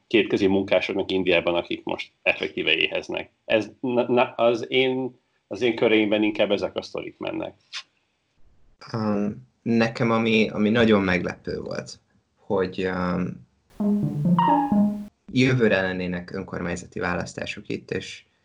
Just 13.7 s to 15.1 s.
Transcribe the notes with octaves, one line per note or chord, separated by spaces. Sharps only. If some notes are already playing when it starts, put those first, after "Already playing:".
G#3
D3
F3
A#5
D4 G#5
G#3